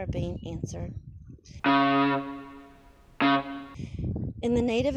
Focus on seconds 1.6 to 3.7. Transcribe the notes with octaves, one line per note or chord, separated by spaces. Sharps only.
C#3
C#3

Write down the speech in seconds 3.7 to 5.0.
In the Native